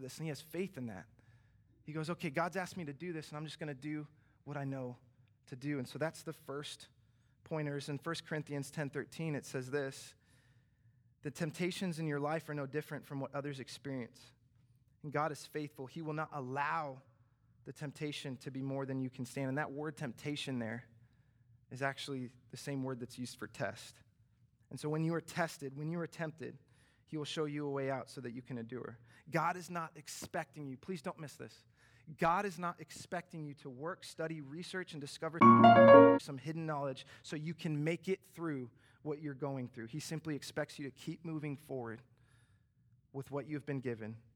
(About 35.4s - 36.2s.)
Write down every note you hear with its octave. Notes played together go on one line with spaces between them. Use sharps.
A#2 C#6
A#2 F5
A#2 C#5
C#5
C#4 A#4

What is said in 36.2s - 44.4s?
some hidden knowledge so you can make it through what you're going through. He simply expects you to keep moving forward with what you've been given